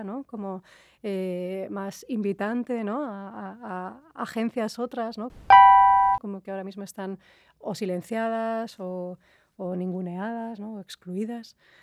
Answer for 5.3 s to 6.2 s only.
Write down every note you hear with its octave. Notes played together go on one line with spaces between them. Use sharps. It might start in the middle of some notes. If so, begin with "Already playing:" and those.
G5 B5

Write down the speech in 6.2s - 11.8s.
como que ahora mismo están o silenciadas o, o ninguneadas ¿no? o excluidas.